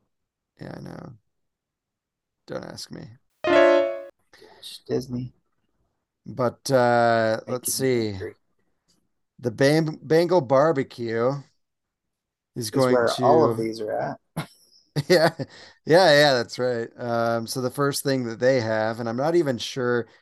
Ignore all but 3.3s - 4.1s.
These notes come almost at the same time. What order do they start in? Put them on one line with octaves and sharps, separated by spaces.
D#5 F4 D4 E5 C#5